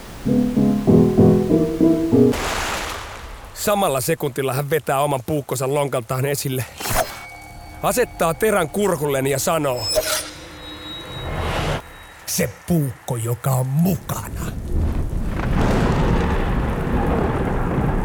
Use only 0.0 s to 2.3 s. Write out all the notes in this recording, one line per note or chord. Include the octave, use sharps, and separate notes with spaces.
C#3 G#3 B3
C#3 G#3 B3
E2 B2 G#3 B3 F#4
E2 B2 G#3 B3 F#4
E3 A#3 E4
E3 A#3 E4
B2 A#3 C#4 G#4